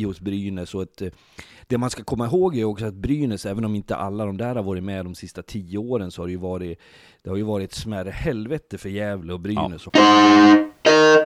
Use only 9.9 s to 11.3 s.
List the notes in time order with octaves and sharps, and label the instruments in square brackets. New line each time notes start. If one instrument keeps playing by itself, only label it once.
[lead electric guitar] D#4 C5
A#4 D#5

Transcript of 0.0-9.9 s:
hos Brynäs och ett, det man ska komma ihåg är också att Brynäs, även om inte alla de där har varit med de sista tio åren, så har det ju varit, det har ju varit ett smärre helvete för Gävle och Brynäs ja.